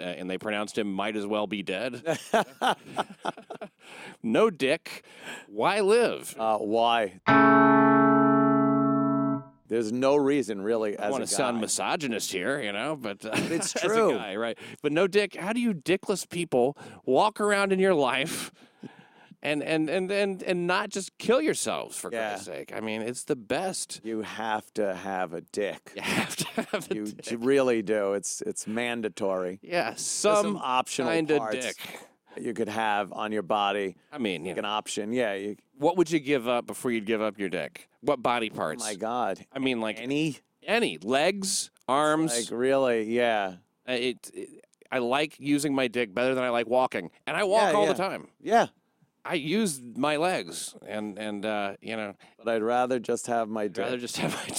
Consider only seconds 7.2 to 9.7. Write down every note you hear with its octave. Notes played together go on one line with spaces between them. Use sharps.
C#3 A3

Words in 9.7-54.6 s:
There's no reason, really, I as want a to sound misogynist here, you know, but uh, it's as a true. guy, right? But no dick. How do you dickless people walk around in your life and and and and and not just kill yourselves for Yeah. Sake. I mean, it's the best. You have to have a dick. You have to have a You, dick. you really do. It's it's mandatory. yeah, There's some, optional kind of parts dick. you could have on your body. I mean, you Like an option. Yeah. You, what would you give up before you'd give up your dick? What body parts? oh my God. I mean, like Any? any legs, arms. Like really? Yeah. Uh, it, it- I like using my dick better than I like walking, and I walk Yeah, all yeah. the time. Yeah. I use my legs, and and uh, you know, But I'd rather just have my dick. rather just have my